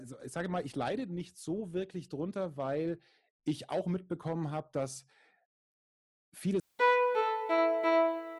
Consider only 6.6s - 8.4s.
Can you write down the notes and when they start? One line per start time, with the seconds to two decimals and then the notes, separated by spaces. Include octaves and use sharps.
6.79 B4
7.15 A4
7.49 E4
7.83 E4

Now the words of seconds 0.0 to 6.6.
ich sage mal, ich leide nicht so wirklich drunter, weil ich auch mitbekommen habe, dass viele